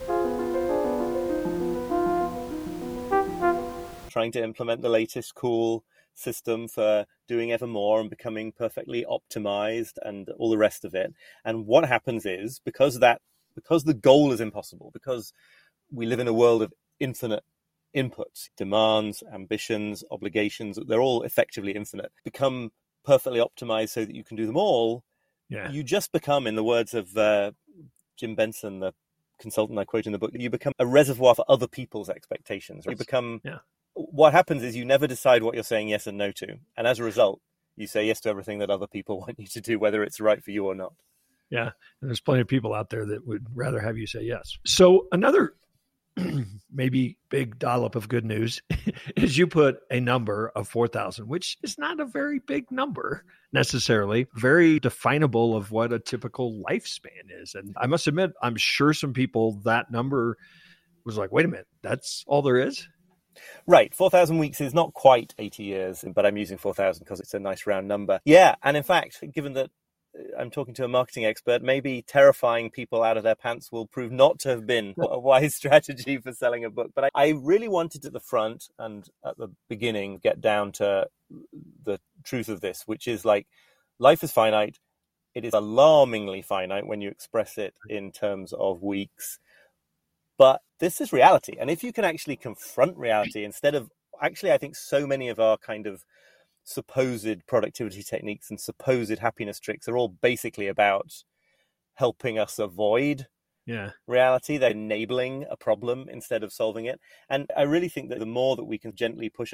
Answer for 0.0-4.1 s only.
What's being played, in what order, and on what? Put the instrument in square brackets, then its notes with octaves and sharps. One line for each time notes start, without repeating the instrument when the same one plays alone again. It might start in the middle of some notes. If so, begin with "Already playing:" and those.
Already playing: [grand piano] C5
[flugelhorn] F4 [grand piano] G#4
[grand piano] B3
F4
C5
[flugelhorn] D4 [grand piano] G#4
[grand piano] B3
F4
C5
D#4
F3
B3
B4
[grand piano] D#4 [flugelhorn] F4
[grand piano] F3
B3
B4
D#4
F3
B3
B4
[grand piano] D#4 [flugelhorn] G4
[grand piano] F3
[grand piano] B3 [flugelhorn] F4
[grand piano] B4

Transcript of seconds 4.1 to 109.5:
trying to implement the latest cool system for doing ever more and becoming perfectly optimized and all the rest of it. And what happens is because that because the goal is impossible, because we live in a world of infinite inputs, demands, ambitions, obligations, they're all effectively infinite, become perfectly optimized so that you can do them all. Yeah. You just become, in the words of uh, Jim Benson, the consultant I quote in the book, you become a reservoir for other people's expectations. You become yeah what happens is you never decide what you're saying yes and no to. And as a result, you say yes to everything that other people want you to do, whether it's right for you or not. Yeah. And there's plenty of people out there that would rather have you say yes. So another maybe big dollop of good news is you put a number of 4,000, which is not a very big number necessarily, very definable of what a typical lifespan is. And I must admit, I'm sure some people that number was like, wait a minute, that's all there is? Right, 4,000 weeks is not quite 80 years, but I'm using 4,000 because it's a nice round number. Yeah, and in fact, given that uh, I'm talking to a marketing expert, maybe terrifying people out of their pants will prove not to have been a wise strategy for selling a book. But I, I really wanted at the front and at the beginning get down to the truth of this, which is like life is finite. It is alarmingly finite when you express it in terms of weeks. But this is reality. And if you can actually confront reality instead of actually, I think so many of our kind of supposed productivity techniques and supposed happiness tricks are all basically about helping us avoid yeah. reality. They're enabling a problem instead of solving it. And I really think that the more that we can gently push